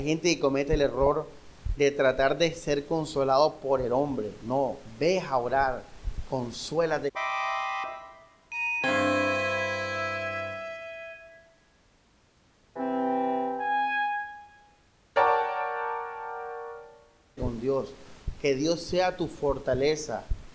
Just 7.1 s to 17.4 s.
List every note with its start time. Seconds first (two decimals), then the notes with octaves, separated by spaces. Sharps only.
7.16 D#5 E5 G5 B5 C6 D6
8.52 A#5 D#7
8.84 G2 C4 E4 E5 G#6 G7
12.76 C3 E3 C4
13.61 G#5
15.16 A#4 C#5 D5 F#5 G5 A5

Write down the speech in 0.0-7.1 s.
gente que comete el error de tratar de ser consolado por el hombre. No, ve a orar, consuélate